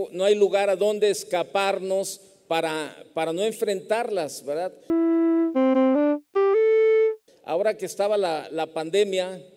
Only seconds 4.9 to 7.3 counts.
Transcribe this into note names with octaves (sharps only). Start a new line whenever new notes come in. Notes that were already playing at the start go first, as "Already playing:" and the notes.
Already playing: E4
C4
C4
D4
G4
A4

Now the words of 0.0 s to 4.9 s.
no hay lugar a donde escaparnos para, para no enfrentarlas, ¿verdad?